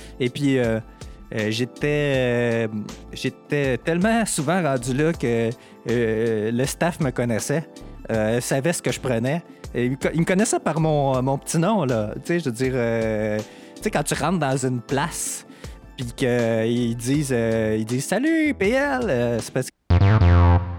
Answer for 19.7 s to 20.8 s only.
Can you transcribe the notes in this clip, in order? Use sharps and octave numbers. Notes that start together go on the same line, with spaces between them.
F2
G2
A2
F2